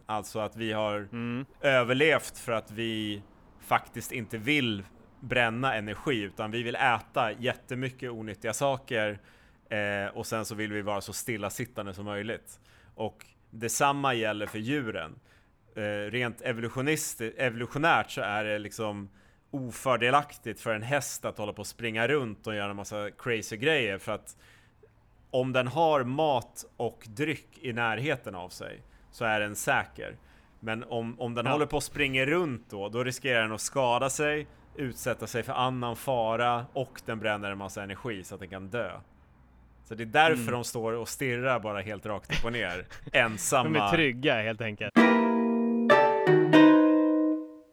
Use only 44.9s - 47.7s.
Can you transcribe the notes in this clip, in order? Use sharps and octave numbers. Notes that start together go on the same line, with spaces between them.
A#3 E4 G4 A#4 B4
G4 A4 D5
D#3 F#4
D#4 B4 C5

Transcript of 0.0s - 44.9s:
Alltså att vi har mm. överlevt för att vi faktiskt inte vill bränna energi utan vi vill äta jättemycket onyttiga saker eh, och sen så vill vi vara så stillasittande som möjligt. Och detsamma gäller för djuren eh, rent evolutionärt så är det liksom ofördelaktigt för en häst att hålla på och springa runt och göra en massa crazy grejer för att om den har mat och dryck i närheten av sig så är den säker. Men om, om den ja. håller på och springer runt då, då riskerar den att skada sig, utsätta sig för annan fara och den bränner en massa energi så att den kan dö. Så det är därför mm. de står och stirrar bara helt rakt upp och ner. Ensamma. De är trygga helt enkelt.